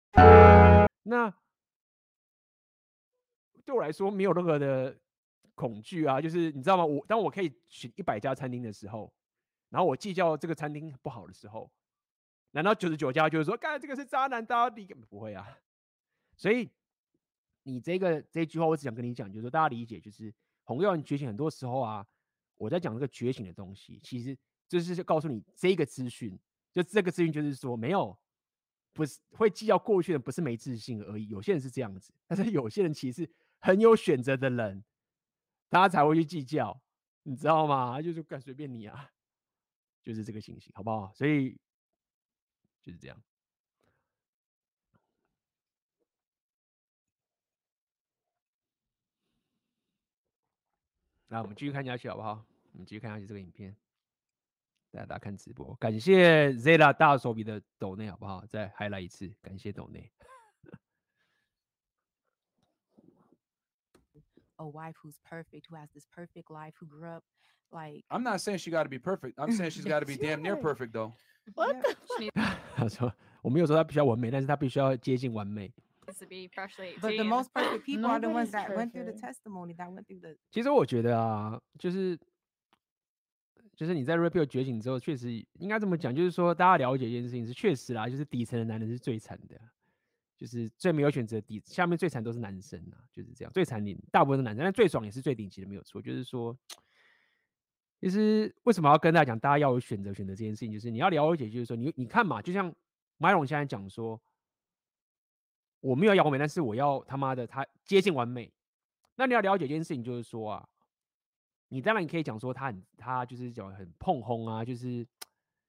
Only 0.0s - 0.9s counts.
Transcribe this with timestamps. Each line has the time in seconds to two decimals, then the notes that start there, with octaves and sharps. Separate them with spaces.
0.17 F2 G#3 A4 B4 D5 F#5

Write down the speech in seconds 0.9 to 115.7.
那对我来说没有任何的恐惧啊，就是你知道吗？我当我可以选一百家餐厅的时候，然后我计较这个餐厅不好的时候，难道九十九家就是说，干这个是渣男到底？不会啊。所以你这个这句话，我只想跟你讲，就是说大家理解，就是红药丸觉醒很多时候啊。我在讲这个觉醒的东西，其实就是告诉你这个资讯，就这个资讯就是说，没有，不是会计较过去的，不是没自信而已。有些人是这样子，但是有些人其实很有选择的人，他才会去计较，你知道吗？就是干随便你啊，就是这个情形，好不好？所以就是这样。那我们继续看下去好不好？我们继续看下去这个影片，大家大家看直播，感谢 Zeta 大手笔的抖内好不好？再 highlight 一次，感谢抖内。A wife who's perfect, who has this perfect life, who grew up like. I'm not saying she got to be perfect. I'm saying she's got to be damn near perfect though. What? 他 说我没有说他必须要完美，但是他必须要接近完美。To be freshly But the most perfect people are the ones that went through the testimony, that went through the. 其实我觉得啊，就是 就是你在 Red Pill 觉醒之后，确实应该这么讲，就是说大家了解一件事情是确实啦，就是底层的男人是最惨的，就是最没有选择底下面最惨都是男生啊，就是这样最惨的大部分是男生，但最爽也是最顶级的没有错，就是说，其实为什么要跟大家讲，大家要有选择选择这件事情，就是你要了解，就是说你你看嘛，就像麦龙现在讲说。我没有要完美，但是我要他妈的他接近完美。那你要了解一件事情，就是说啊，你当然你可以讲说他很他就是讲很碰轰啊，就是